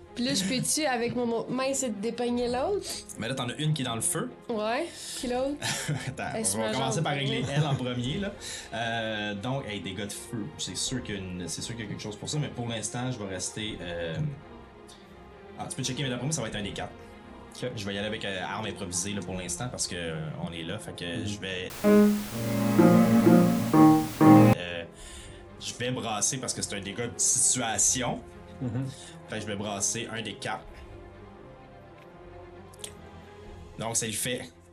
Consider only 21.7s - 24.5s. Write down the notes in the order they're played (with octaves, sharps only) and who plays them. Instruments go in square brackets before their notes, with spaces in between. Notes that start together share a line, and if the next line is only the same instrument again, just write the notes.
[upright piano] G#3
[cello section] A#2 G#3 C#4
[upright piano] F3
F3
D#3
[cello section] A#2 G#3 C4 [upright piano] D#3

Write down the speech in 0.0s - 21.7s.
Puis là, je peux-tu, avec mon main, essayer de dépeigner l'autre? Mais là, t'en as une qui est dans le feu. Ouais. Puis l'autre? Attends, Elle on va commencer par régler elle en premier. Là. Euh, donc, hey, dégâts de feu. C'est sûr qu'il y, a une- c'est sûr qu'il y a quelque chose pour ça, mais pour l'instant, je vais rester. euh, Ah, tu peux checker, mais d'après moi, ça va être un des quatre. Je vais y aller avec euh, arme improvisée là, pour l'instant parce que euh, on est là. Fait que je vais.